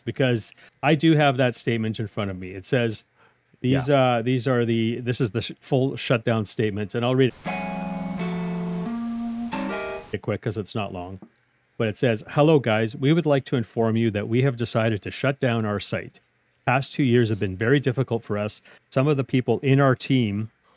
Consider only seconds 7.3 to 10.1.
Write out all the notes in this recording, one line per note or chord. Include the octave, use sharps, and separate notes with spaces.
F2 G3 C#5 E5 F#5 G#5
F3 A3 F#4
A#3
G3 C4 D#4 C#5 D5 A5
G4 A#4 D#5 E5 G#5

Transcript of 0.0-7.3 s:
Because I do have that statement in front of me. It says. These uh these are the this is the sh- full shutdown statement and I'll read